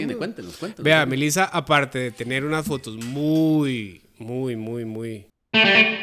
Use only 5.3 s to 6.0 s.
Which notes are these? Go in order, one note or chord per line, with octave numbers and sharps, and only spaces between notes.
A3
G3
A3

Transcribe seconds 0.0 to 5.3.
tiene? Cuéntenos, cuéntenos. Vea, Melissa, aparte de tener unas fotos muy, muy, muy, muy.